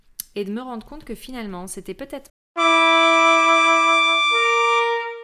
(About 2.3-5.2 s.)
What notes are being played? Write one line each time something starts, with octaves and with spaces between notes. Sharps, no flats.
E4 D6
A#4